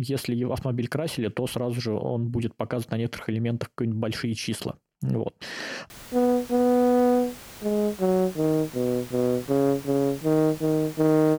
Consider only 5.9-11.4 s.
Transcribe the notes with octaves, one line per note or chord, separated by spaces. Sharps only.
B3
B3
G#3
F#3
D#3
B2
B2
C#3
C#3
D#3
D#3
D#3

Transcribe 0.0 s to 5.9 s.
если автомобиль красили, то сразу же он будет показывать на некоторых элементах какие-нибудь большие числа. Вот.